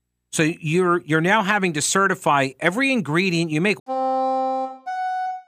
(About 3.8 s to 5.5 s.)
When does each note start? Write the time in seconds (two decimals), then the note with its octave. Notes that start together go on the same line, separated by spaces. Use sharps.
3.88 C4
4.87 F#5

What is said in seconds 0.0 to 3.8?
So you're you're now having to certify every ingredient you make.